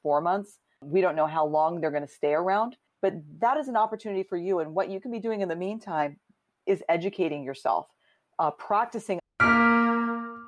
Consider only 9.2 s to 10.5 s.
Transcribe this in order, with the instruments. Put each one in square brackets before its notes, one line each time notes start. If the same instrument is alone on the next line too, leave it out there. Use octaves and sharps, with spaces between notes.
[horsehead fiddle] A#3 [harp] D6 B6 [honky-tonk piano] F6